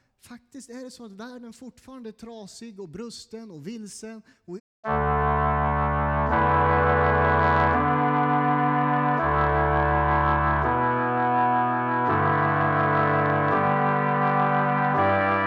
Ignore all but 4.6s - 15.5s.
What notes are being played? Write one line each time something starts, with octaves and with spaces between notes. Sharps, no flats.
D2 D3 A3
E2 D3 A3 E4 B4
D3 B3 D4
D2 D3 A3 E4
B2 B3 E4
G2 D3 A3 E4
D3 G3 B3 G4
G2 G3 E4 G4 D5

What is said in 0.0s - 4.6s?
Faktiskt är det så att världen fortfarande är trasig och brusten och vilsen och i